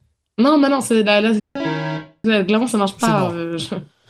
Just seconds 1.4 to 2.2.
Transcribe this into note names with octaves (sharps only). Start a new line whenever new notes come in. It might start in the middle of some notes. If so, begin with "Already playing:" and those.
D#3 C#4 E4